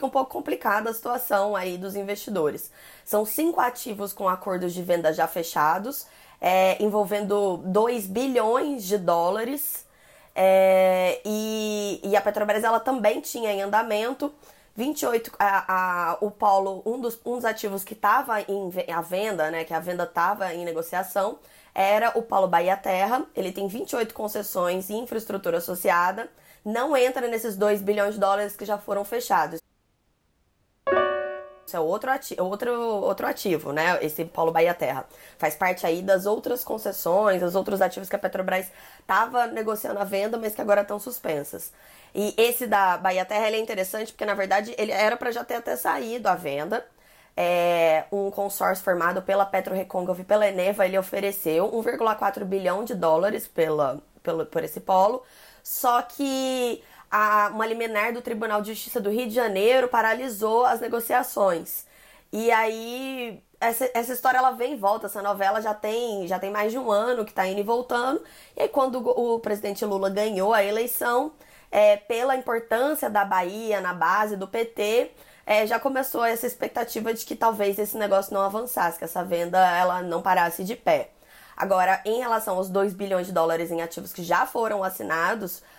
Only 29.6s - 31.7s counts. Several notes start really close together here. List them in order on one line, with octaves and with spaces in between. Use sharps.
C#5 F#4 D5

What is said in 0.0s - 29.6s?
um pouco complicada a situação aí dos investidores. São cinco ativos com acordos de venda já fechados é, envolvendo 2 bilhões de dólares. É, e, e, a Petrobras ela também tinha em andamento 28 a, a, o polo um dos, um dos ativos que estava em à venda, né, que a venda estava em negociação, era o Polo Bahia Terra. Ele tem 28 concessões e infraestrutura associada não entra nesses 2 bilhões de dólares que já foram fechados.